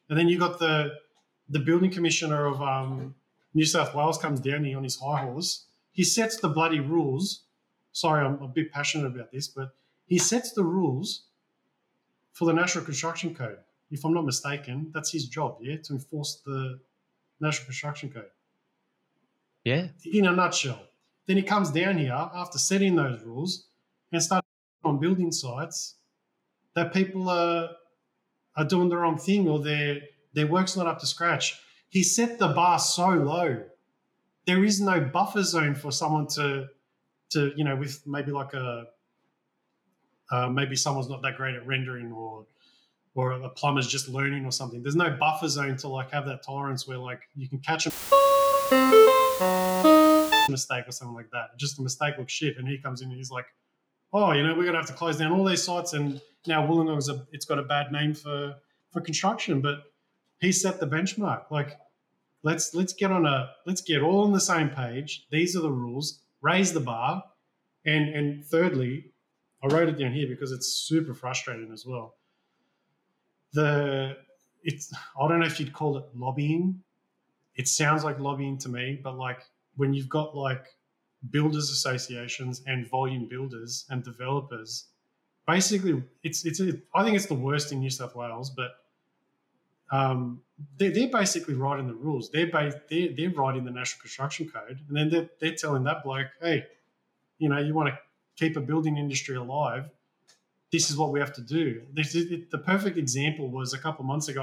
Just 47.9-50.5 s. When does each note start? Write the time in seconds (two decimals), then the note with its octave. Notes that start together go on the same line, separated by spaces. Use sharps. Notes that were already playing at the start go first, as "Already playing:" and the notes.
48.12 C#5
48.53 C#5
48.71 C4
48.92 A4
49.07 C5
49.40 F#3
49.84 D#4
50.32 A5